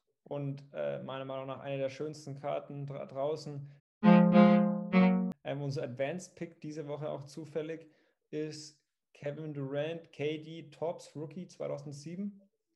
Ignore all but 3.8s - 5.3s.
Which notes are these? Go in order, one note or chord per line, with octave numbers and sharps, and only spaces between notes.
F3 G#3
F3 G#3
F#3 A#3